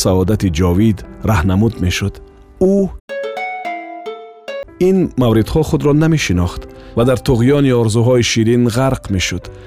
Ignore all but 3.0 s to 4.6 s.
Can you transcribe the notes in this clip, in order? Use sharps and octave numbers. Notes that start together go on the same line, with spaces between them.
C#5
A4
F#5
E4 F5
A4
C#5